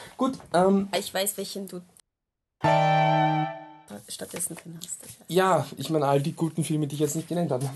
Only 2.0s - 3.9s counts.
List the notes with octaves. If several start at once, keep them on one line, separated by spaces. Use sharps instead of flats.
D#3 D#4 D5 E5 G5 A5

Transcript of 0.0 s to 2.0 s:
Gut, ähm, Ich weiß, welchen du